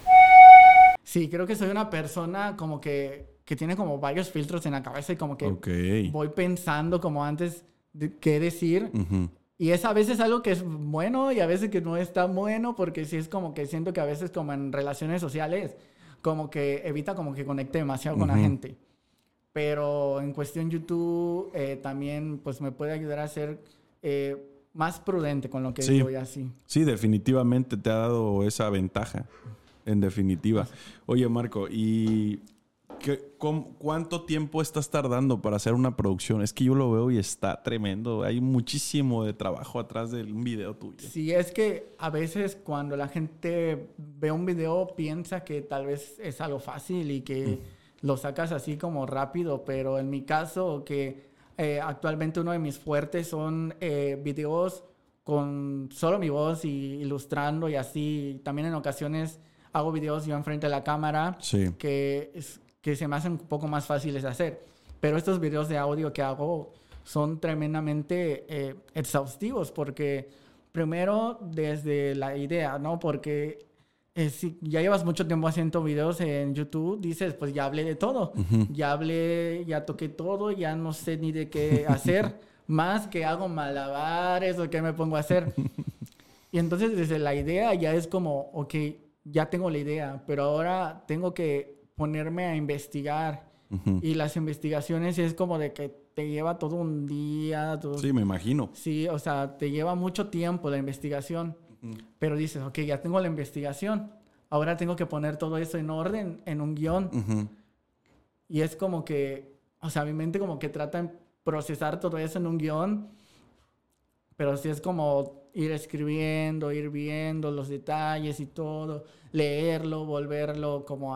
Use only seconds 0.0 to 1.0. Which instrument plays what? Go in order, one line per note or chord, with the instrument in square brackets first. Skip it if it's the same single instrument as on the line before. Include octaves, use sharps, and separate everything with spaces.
[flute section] F#5